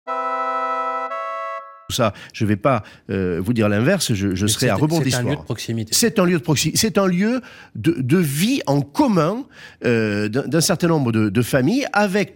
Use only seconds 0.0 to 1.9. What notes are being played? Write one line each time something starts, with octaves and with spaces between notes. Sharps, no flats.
C4 B4 E5
C#5 E5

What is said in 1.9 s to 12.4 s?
ça. Je ne vais pas euh, vous dire l'inverse, je, je serai à rebondissement. C'est un lieu de proximité. C'est un lieu de proximité. C'est un lieu de, de, vie en commun euh, d'un certain nombre de, de, familles avec